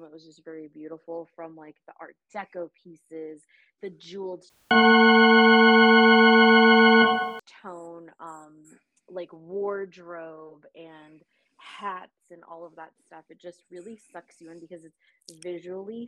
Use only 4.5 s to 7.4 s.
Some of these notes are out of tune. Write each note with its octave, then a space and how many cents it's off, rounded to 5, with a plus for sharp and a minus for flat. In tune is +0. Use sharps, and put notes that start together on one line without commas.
A3 +45 F#5 +0 C#6 -45